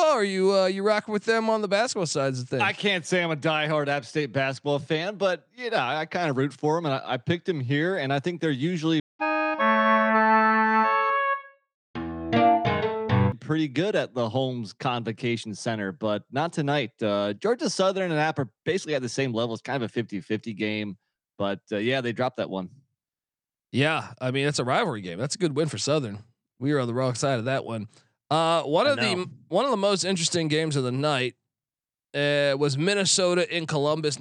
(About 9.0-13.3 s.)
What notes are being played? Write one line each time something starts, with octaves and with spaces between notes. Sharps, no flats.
D#4 G#5
A3 C#5 C#6
A4 A5
C#5
E2
A#3 D4
F#2 D#3 G#3
A3
G2 B2